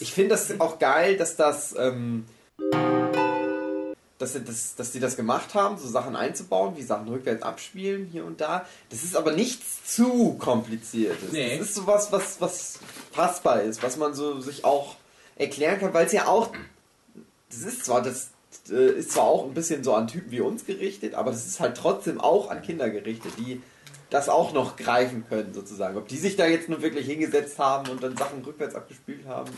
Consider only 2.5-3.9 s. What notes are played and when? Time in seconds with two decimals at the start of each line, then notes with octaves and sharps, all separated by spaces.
2.59 D#4 G4 C5
2.72 B2 D#3 F3
3.13 B4 A5